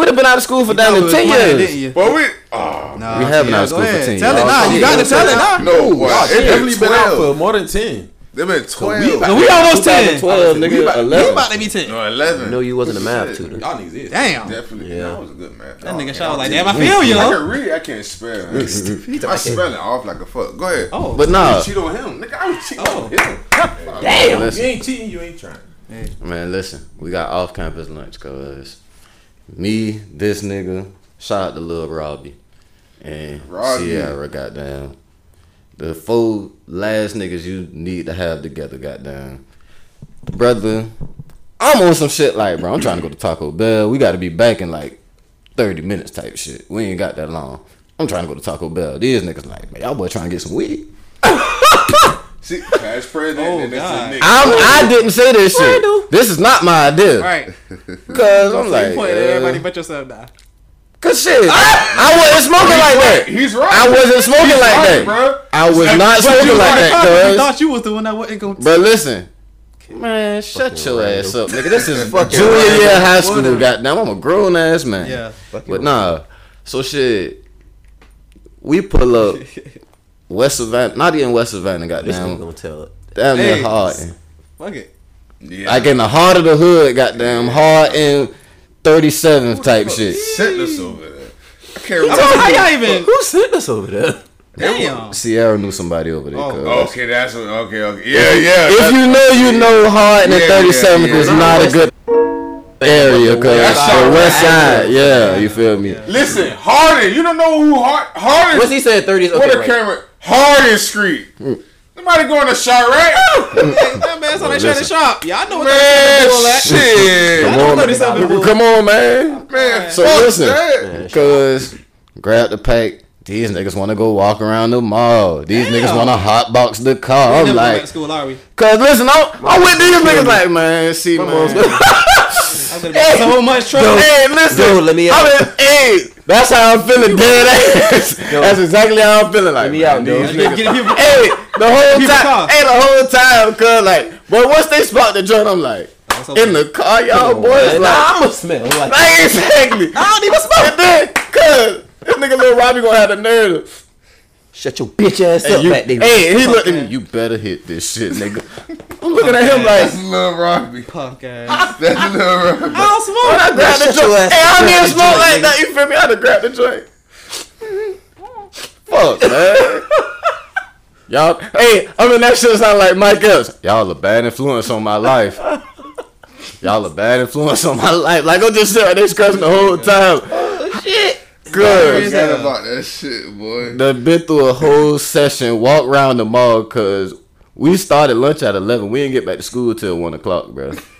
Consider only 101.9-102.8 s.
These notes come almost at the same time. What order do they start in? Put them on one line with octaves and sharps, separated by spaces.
A#4 C#4 E4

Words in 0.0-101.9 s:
We'd have been out of school for down You to ten years. But we, oh, Nah, We have been out of school for ahead. 10 Tell it years. now. You got to tell it now. no, boy, it definitely been been out for more than ten. They been twelve. We almost 10. 12, We nigga. about- We about to be 10. No, eleven. No, you wasn't a math tutor. Y'all niggas is. Damn. Definitely. Yeah. Yeah. That was a good man. That nigga shot like, damn, I feel you, I huh? can read. I can't spell. I spelling off like a fuck. Go ahead. Oh. But nah, cheat on him, nigga. I was cheating Oh. on him. Damn. You listen, ain't cheating, you ain't trying. man, listen. We got off campus lunch, cuz me, this nigga, shout out to Lil Robbie, and Robbie. Sierra, goddamn. The four last niggas you need to have together, goddamn. Brother, I'm on some shit like, bro, I'm trying to go to Taco Bell. We got to be back in like 30 minutes type shit. We ain't got that long. I'm trying to go to Taco Bell. These niggas like, man, y'all boy trying to get some weed. See, past president. Oh, God. I'm, I didn't say this shit. This is not my idea. Right. Cause I'm So like, you point uh, everybody but yourself now. Cause shit, I, I wasn't smoking like that. He's right. I wasn't smoking He's like right, that. bro. I was not But smoking you like was that, You cuz. thought you was the one that wasn't going to. But listen, man, shut your ass up, nigga. This is Fucking junior random. year high school. Whatever. Goddamn, I'm a grown ass man. Yeah. But nah, so shit, we pull up West Savannah, not even West Savannah, got This nigga goddamn, gonna tell it. damn near Hey. hard. Fuck it. Yeah. Like in the heart of the hood, goddamn, hard and 37th type shit. sent us over there. I can't So remember. how y'all even? Who sent us over there? Damn. Sierra knew somebody over there. Oh. Okay, that's okay, okay. Yeah, yeah. If you know, you know, Hard and Yeah, the 37th yeah, is not a good